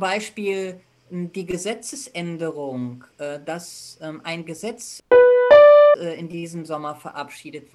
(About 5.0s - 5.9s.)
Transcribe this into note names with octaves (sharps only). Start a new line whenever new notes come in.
B4
D5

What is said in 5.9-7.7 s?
äh, in diesem Sommer verabschiedet